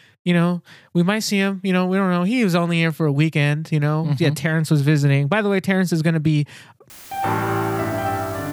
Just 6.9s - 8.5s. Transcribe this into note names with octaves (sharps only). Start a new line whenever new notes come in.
G5
A1 A2 E3 G3 A5
A1 G2 G3 E5
G5
E5
D3 D5